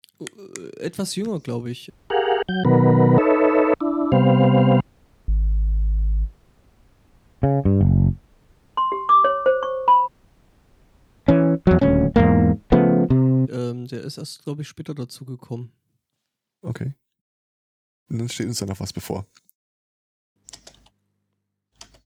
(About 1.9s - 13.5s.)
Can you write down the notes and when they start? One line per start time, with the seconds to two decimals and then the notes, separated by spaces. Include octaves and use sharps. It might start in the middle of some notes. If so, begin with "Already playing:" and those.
2.10 G4 G#4 A#4 F5 F#5
2.49 F#3 G6
2.65 B2 D#3 F#3 B3 A#4 B4
3.18 D#4 A4 B4 C#5 E5
3.81 D4 E4
4.12 C3 G3 B3 C5 F5
5.28 G#1
7.43 C#3
7.65 G2
7.81 F#1
8.77 C6
8.92 G4
9.09 D6
9.24 C#5
9.46 C5
9.63 C#6
9.88 B5
11.28 E3 C#4
11.67 E2 F#3
11.81 D#1 D2 C#4
12.16 E2 G#2 A#3
12.72 C#3 F3 A3 B3
13.10 C3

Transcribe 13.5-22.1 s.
Ähm, der ist erst, glaube ich, später dazu gekommen. Okay. Und dann steht uns da noch was bevor.